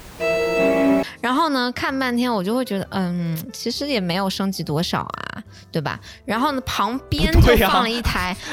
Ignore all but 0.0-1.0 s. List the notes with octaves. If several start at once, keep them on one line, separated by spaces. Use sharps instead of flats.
E3 F3 A#4 E5
G3 C#4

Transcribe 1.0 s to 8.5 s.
然后呢，看半天我就会觉得，嗯，其实也没有升级多少啊，对吧？然后呢，旁边 就放了一台，